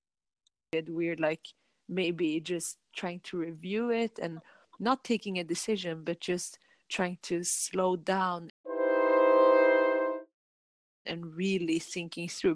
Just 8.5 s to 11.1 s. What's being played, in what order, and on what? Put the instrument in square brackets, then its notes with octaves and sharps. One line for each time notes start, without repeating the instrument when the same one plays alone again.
[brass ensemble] D#4 E4 G4 B4 C5